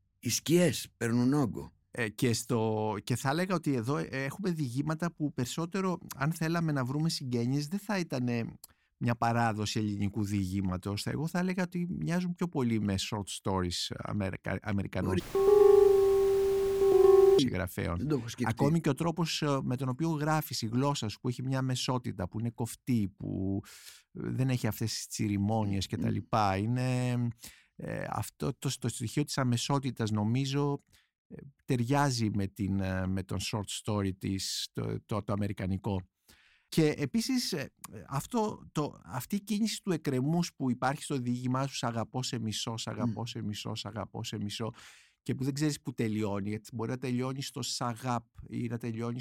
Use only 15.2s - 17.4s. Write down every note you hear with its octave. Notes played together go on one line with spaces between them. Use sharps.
G4
G#4
G4
G4
F#4
G4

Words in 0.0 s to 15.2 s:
Οι σκιές παίρνουν όγκο. Ε, και, στο, και θα έλεγα ότι εδώ ε, έχουμε διηγήματα που περισσότερο, αν θέλαμε να βρούμε συγγένειες, δεν θα ήταν ε, μια παράδοση ελληνικού διηγήματος. Εγώ θα έλεγα ότι μοιάζουν πιο πολύ με short stories Αμερικα, Αμερικανών Μπορεί.